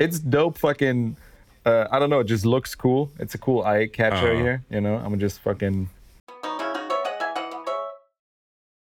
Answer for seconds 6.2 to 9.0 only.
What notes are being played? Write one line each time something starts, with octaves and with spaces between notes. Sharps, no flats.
B3
F#3 B3 D#4
C#3 C#4 E4
C#3 D#4 F#4
B3 C#5 E5
G#3 D#5 F#5
E3 E5 G#5
E3 D#5 F#5
B3
G#3 C#5 E5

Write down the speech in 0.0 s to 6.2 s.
It's dope. Fucking, uh, I don't know. It just looks cool. It's a cool eye catcher Uh-huh. here. You know, I'm gonna just fucking